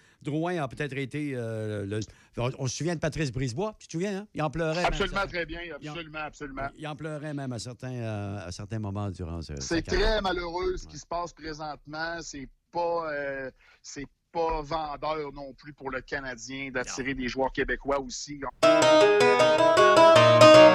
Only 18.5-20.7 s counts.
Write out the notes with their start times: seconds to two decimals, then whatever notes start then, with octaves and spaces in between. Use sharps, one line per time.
18.63 D#3 E4
18.82 D#4
19.01 G#3
19.20 B3
19.39 D#3 D#4
19.58 E4
19.77 G#3 F#4
19.97 E4
20.16 A#2 D#4
20.41 D#4
20.54 F#3 A#3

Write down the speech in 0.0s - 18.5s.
Drouin a peut-être été. euh, le- on, on se souvient de Patrice Brisebois. Tu te souviens, hein? Il en pleurait. Absolument très bien, absolument, absolument. Il en pleurait même à certains, euh, à certains moments durant ce. C'est très malheureux ce qui se passe présentement. C'est pas, euh, c'est pas vendeur non plus pour le Canadien d'attirer des joueurs québécois aussi.